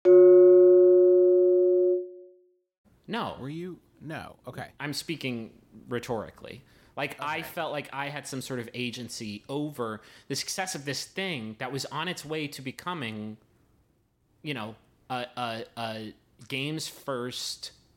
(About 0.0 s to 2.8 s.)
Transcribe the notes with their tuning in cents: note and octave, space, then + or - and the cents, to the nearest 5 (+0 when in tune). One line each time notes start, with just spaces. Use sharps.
F#4 -45 C#5 +0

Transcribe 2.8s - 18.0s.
No, Were you? No. Okay. I'm speaking rhetorically. Like I felt like I had some sort of agency over the success of this thing that was on its way to becoming, you know, a, a, a game's first